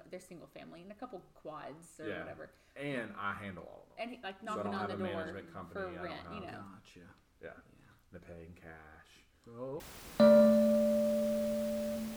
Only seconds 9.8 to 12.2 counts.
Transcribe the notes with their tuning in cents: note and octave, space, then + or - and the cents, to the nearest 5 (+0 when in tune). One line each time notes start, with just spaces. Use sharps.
A3 +0 D5 +5